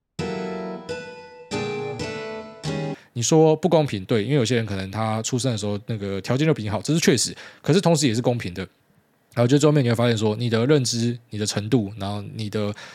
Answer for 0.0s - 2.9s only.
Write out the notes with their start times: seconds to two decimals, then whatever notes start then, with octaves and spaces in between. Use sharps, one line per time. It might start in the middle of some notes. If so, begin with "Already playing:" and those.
0.19 F#3 G3 A#3 E4 A4 B4
0.89 B4 A5
1.51 A#2 D3 D4 G#4 D5 G5
1.99 A3 D4 A4 B4
2.64 D#3 G3 G#3 C#4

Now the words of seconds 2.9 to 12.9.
你说不公平，对，因为有些人可能他出生的时候那个条件就比你好，这是确实。可是同时也是公平的。然后就最后面你会发现说，你的认知、你的程度，然后你的